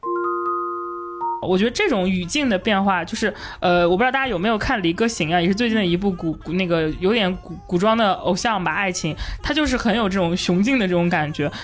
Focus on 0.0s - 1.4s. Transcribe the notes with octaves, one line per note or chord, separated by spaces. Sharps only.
F4 A#4 C6
F6
D#6
D#6
A#5